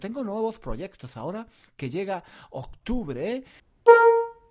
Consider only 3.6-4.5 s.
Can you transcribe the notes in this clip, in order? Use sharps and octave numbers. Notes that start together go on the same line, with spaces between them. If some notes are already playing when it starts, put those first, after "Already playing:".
A#4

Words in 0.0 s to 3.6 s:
tengo nuevos proyectos ahora que llega octubre,